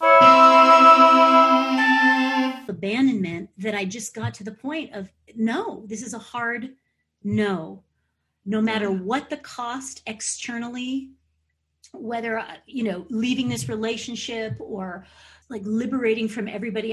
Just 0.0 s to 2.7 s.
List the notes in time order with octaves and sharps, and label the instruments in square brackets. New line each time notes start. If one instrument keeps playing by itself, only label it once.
[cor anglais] E4 [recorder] C#5
[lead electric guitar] C4 [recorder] E6
[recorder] A5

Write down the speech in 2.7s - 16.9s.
abandonment that I just got to the point of no, this is a hard no. No matter Yeah. what the cost externally, whether, uh, you know, leaving this relationship or like liberating from everybody